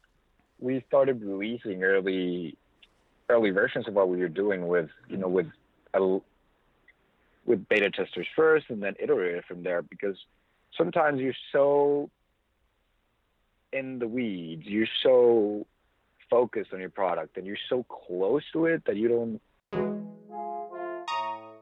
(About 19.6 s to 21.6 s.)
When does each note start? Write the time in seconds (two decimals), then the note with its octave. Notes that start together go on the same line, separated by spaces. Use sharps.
19.73 E3 F#3 G#3
20.30 F4 G#4
20.68 F3 A3 F4
21.08 A2 A#5 C#6 D#6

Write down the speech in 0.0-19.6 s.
we started releasing early early versions of what we were doing with you know with a, with beta testers first and then iterated from there because sometimes you're so in the weeds, you're so focused on your product and you're so close to it that you don't